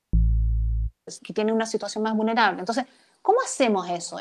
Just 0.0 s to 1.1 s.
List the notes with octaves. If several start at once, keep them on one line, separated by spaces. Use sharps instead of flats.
A1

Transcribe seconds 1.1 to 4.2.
que tiene una situación más vulnerable. Entonces, ¿cómo hacemos eso?